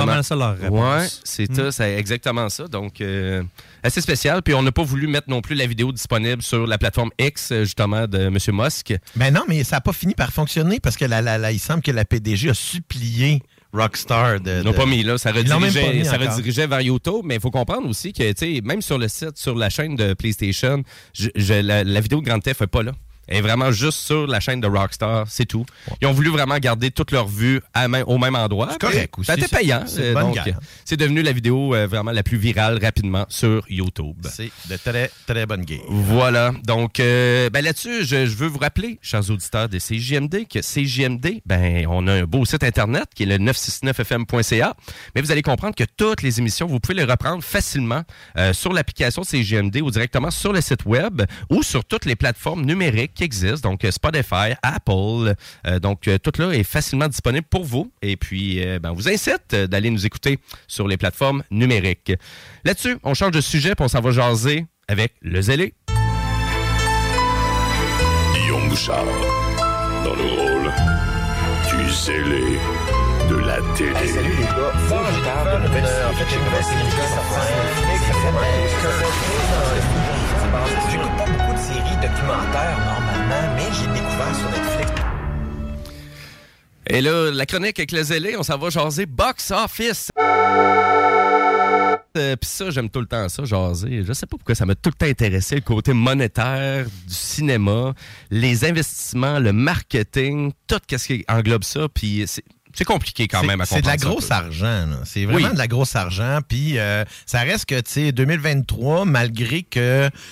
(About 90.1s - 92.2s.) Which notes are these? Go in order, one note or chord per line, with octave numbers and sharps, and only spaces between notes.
G2 A4 F#5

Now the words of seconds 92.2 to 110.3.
Euh, Puis ça, j'aime tout le temps ça, jaser. Je sais pas pourquoi ça m'a tout le temps intéressé, le côté monétaire du cinéma, les investissements, le marketing, tout ce qui englobe ça. Puis c'est compliqué quand même à C'est de la comprendre grosse argent. là. C'est vraiment Oui. de la grosse argent. Puis euh, ça reste que, tu sais, 2023, malgré que